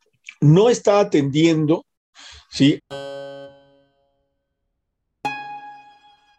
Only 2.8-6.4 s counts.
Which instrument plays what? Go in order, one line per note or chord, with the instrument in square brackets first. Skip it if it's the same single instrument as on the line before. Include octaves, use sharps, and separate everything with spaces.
[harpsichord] C#3
[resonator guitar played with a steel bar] G#5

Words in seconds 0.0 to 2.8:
no está atendiendo ¿sí?